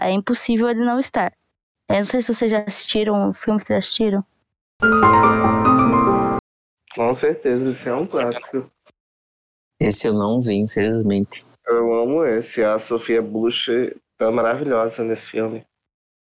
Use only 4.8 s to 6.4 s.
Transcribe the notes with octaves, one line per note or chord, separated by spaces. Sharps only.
A3 F6
D#6
A2 C6
A#5
A3 D6
A2
C3 D#6
D6
A#3
C6
G3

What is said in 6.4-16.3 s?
Com certeza, esse é um clássico. Esse eu não vi, infelizmente. Eu amo esse. A Sofia Bush tá maravilhosa nesse filme.